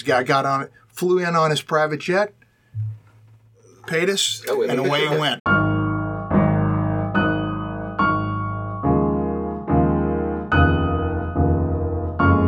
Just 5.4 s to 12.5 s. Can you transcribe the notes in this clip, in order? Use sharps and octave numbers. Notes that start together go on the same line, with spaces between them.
G#1 G#2 D#3 F#3 C#6 F6
G#1 G#2 D#3 F#3
G#1 G#2 F#3 D#6 F#6
G#1 G#2 F#3 C#6 F6
D#2 C#3 F3 G#3
D#2 C#3 F3 G#3
F1 D#2 C#3 F3 D#6 F#6
F1 D#2 C#3 F3
F#1 F2 C#3 G#3 C#6 F6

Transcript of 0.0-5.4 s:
Guy got on it, flew in on his private jet. paid us, Oh, and away it went.